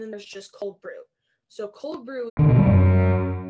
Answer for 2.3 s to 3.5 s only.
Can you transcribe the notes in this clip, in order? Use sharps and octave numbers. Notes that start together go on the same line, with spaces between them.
D3
B2
G3
F#2